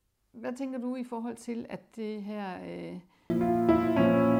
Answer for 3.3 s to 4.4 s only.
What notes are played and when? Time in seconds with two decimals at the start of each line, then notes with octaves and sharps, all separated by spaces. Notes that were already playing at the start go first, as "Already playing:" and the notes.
Already playing: A#2 F3 E4
3.41 F4
3.69 E4
3.96 A#2 F3 C#4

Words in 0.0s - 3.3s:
hvad tænker du i forhold til, at det her øh,